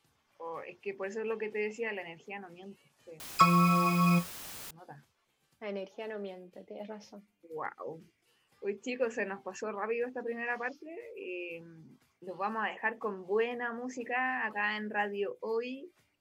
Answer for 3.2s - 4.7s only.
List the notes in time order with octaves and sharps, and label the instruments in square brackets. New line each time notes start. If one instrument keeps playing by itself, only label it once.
[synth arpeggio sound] F3 C#6 E6 D#7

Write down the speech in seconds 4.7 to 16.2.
nota. La energía no miente, tienes razón. Wow. Hoy chicos, se nos pasó rápido esta primera parte. y los vamos a dejar con buena música acá en Radio Hoy,